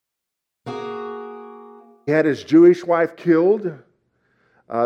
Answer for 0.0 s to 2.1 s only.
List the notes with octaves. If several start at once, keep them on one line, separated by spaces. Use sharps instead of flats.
A#3 F#4 G#4